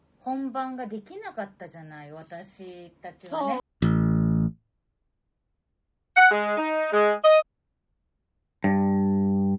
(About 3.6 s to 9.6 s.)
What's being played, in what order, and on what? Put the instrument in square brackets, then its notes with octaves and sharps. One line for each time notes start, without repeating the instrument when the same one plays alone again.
[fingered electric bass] A1
[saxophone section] F#5
G#3
D#4
G#3
D#5
[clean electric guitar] G2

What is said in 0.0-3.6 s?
本番ができなかったじゃない、私たちはね。